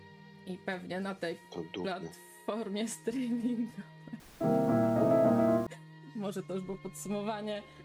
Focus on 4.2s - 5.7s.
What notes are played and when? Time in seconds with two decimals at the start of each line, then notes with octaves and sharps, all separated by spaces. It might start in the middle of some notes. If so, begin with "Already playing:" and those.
4.40 C3 D#3 G3 A#3 E4
4.68 A#2 G3 A#3 E4
4.96 C3 E3 A3 D#4
5.11 E4
5.24 A#2 G3 A#3 D#4
5.38 E4
5.48 F4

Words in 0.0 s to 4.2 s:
i pewnie na tej To platformie streamingu.